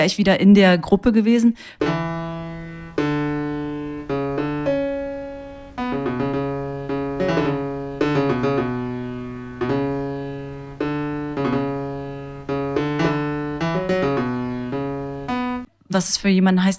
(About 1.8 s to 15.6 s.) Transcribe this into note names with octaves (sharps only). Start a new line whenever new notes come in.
D3
E3
D3
C#3
D3
C#4
B3
C#3
B2
C#3
C#3
C#3
F#3
E3
D3
C#3
D3
C#3
B2
C#3
B2
B2
C#3
D3
C#3
B2
C#3
C#3
D3
E3
D3
E3
F#3
F#3
C#3
B2
C#3
B3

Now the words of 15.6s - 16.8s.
was es für jemanden heißt,